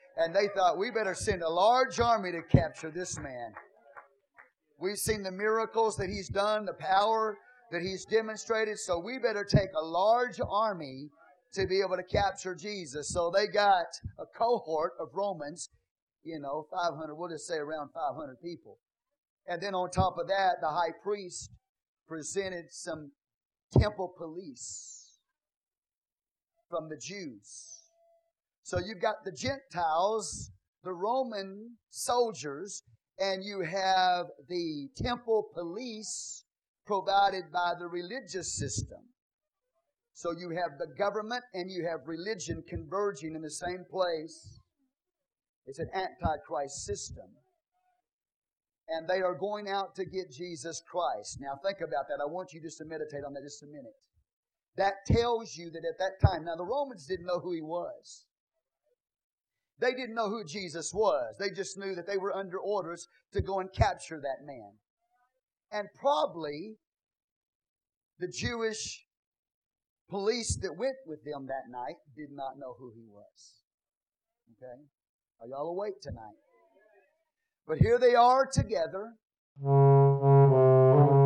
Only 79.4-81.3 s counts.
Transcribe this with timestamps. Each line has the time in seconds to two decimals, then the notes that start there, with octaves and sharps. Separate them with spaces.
79.59 C#3
80.16 C#3
80.46 C3
80.94 D3
81.03 C#3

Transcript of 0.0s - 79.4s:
And they thought, we better send a large army to capture this man. We've seen the miracles that he's done, the power that he's demonstrated, so we better take a large army to be able to capture Jesus. So they got a cohort of Romans, you know, 500, we'll just say around 500 people. And then on top of that, the high priest presented some temple police from the Jews. So you've got the Gentiles, the Roman soldiers, and you have the temple police provided by the religious system. So you have the government and you have religion converging in the same place. It's an antichrist system. And they are going out to get Jesus Christ. Now think about that. I want you just to meditate on that just a minute. That tells you that at that time, now the Romans didn't know who he was. They didn't know who Jesus was. They just knew that they were under orders to go and capture that man. And probably the Jewish police that went with them that night did not know who he was. Okay? Are y'all awake tonight? But here they are together,